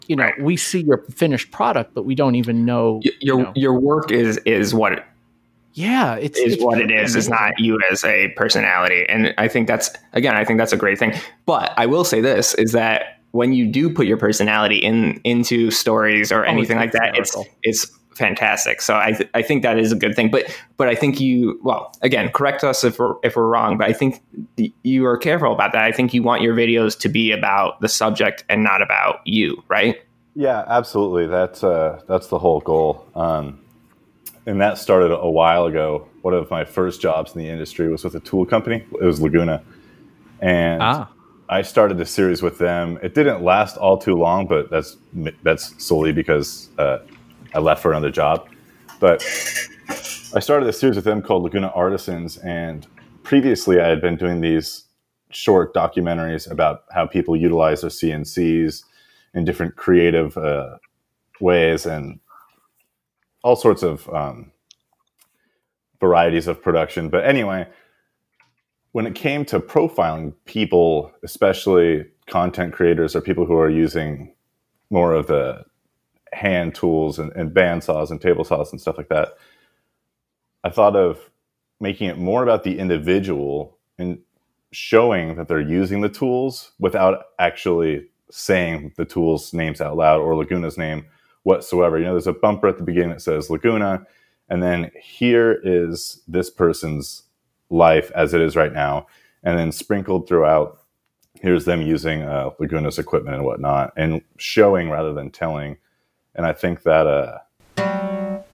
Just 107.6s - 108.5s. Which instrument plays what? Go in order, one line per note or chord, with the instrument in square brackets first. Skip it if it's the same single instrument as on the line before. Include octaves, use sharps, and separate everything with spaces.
[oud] F#3 G3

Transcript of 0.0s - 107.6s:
you know right. we see your finished product but we don't even know your you know. your work is is what yeah it's is it's what it is it's not you as a personality and i think that's again i think that's a great thing but i will say this is that when you do put your personality in into stories or oh, anything like that it's it's fantastic. So I, th- I think that is a good thing. But but I think you well again correct us if we're if we're wrong. But I think you are careful about that. I think you want your videos to be about the subject and not about you, right? Yeah, absolutely. That's uh, that's the whole goal. Um, and that started a while ago. One of my first jobs in the industry was with a tool company. It was Laguna, and ah. I started a series with them. It didn't last all too long, but that's that's solely because uh, I left for another job. But I started a series with them called Laguna Artisans, and previously I had been doing these short documentaries about how people utilize their CNCs in different creative uh, ways and all sorts of um, varieties of production. But anyway, when it came to profiling people, especially content creators or people who are using more of the hand tools and, and band saws and table saws and stuff like that. I thought of making it more about the individual and showing that they're using the tools without actually saying the tools names out loud or Laguna's name whatsoever. You know, there's a bumper at the beginning that says Laguna, and then here is this person's life as it is right now, and then sprinkled throughout, here's them using uh, Laguna's equipment and whatnot, and showing rather than telling and I think that uh,